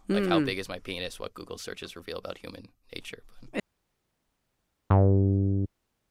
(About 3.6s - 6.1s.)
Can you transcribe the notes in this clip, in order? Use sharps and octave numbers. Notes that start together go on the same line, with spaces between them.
G2